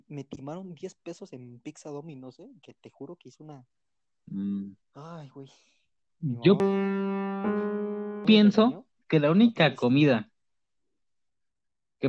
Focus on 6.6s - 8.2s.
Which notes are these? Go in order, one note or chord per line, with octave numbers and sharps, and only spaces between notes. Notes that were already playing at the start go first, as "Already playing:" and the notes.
Already playing: G3
G#3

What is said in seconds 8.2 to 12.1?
pienso que la única comida que